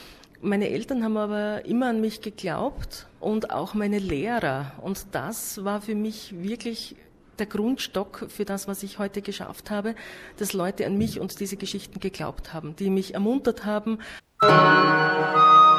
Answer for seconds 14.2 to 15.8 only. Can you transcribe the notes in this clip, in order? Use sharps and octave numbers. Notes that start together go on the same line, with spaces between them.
G#3 E6
D#3 F#3 F#6
D#6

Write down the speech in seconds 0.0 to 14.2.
Meine Eltern haben aber immer an mich geglaubt und auch meine Lehrer. Und das war für mich wirklich der Grundstock für das, was ich heute geschafft habe, dass Leute an mich und diese Geschichten geglaubt haben, die mich ermuntert haben